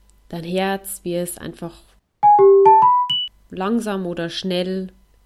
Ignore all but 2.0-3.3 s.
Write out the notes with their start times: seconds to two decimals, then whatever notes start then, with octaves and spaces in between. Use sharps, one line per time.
2.23 G#5
2.39 G4
2.66 A5
2.82 B5
3.10 F#7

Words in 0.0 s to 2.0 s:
Dein Herz, wie es einfach